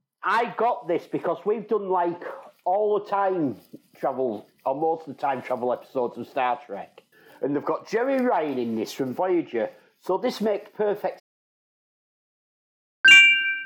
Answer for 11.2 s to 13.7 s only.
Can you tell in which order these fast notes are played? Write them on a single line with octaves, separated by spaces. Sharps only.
G6 F7 D7